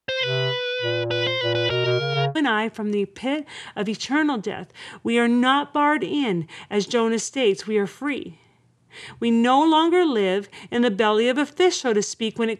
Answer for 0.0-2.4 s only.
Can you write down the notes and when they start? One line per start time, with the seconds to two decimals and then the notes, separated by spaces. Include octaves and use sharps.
0.09 C5
0.23 C3 B4
0.82 A#2
1.11 B4
1.27 C5
1.41 A#2 B4
1.55 B4
1.70 B2 A#4
1.86 B2
2.00 C#3
2.15 C#3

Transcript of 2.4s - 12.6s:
and I from the pit of eternal death. We are not barred in, as Jonah states, we are free. We no longer live in the belly of a fish, so to speak, when it